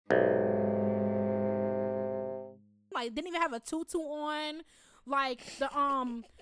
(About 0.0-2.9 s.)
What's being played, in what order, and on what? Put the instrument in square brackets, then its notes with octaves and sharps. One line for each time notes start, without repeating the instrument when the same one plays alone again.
[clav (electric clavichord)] B1 [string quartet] G#2 [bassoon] C3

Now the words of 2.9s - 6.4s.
Like didn't even have a tutu on. Like the um